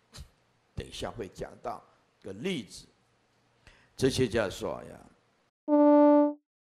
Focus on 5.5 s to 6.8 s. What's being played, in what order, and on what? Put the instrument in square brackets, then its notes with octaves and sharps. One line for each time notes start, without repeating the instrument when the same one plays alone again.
[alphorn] D4